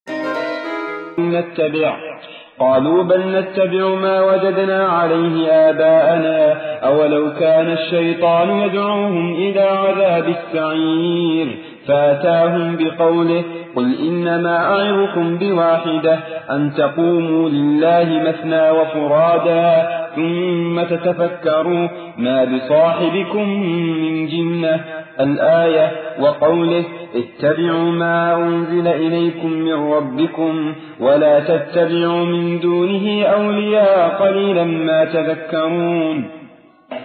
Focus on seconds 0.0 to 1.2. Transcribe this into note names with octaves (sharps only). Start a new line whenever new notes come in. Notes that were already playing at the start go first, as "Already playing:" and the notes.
G3 C4 D#4 A#5
D3 A#4 C5
D#4 B4 E5
E4 G#4
E3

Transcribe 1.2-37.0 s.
نتبع قالوا بل نتبع ما وجدنا عليه آباءنا أولو كان الشيطان يدعوهم إلى عذاب السعير فاتاهم بقوله قل إنما أعظكم بواحدة أن تقوموا لله مثنى وفرادا ثم تتفكروا ما بصاحبكم من جنة. الآية وقوله اتبعوا ما أنزل إليكم من ربكم ولا تتبعوا من دونه أولياء قليلا ما تذكرون.